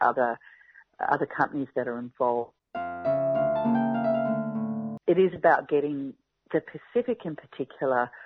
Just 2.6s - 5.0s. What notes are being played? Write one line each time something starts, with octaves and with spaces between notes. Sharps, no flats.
F2 F5
C#3 F3 E5
D2 F5
A5
C#3 E3 A#3
G5
E2 F5
E5
F5
D3 A3
A2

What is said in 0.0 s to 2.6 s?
other other companies that are involved.